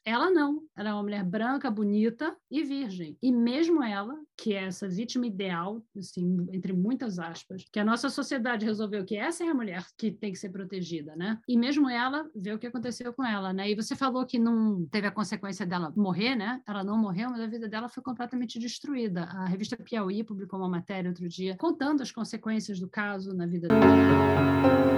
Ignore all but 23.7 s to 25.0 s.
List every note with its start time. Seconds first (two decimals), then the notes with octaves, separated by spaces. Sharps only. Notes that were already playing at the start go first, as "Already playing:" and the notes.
Already playing: F#2 C#3 A3
23.82 F#2
24.09 C#3
24.36 C#3
24.64 C4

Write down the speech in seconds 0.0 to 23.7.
Ela não. Ela é uma mulher branca, bonita e virgem. E mesmo ela, que é essa vítima ideal, assim, entre muitas aspas, que a nossa sociedade resolveu que essa é a mulher que tem que ser protegida, né? E mesmo ela vê o que aconteceu com ela, né? E você falou que não teve a consequência dela morrer, né? Ela não morreu, mas a vida dela foi completamente destruída. A revista Piauí publicou uma matéria outro dia contando as consequências do caso na vida